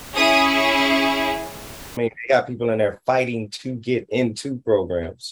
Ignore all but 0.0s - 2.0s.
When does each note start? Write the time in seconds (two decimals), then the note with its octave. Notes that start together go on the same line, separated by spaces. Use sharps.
0.15 C#4 E4 G#4 D#6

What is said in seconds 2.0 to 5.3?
mean, they got people in there fighting to get into programs.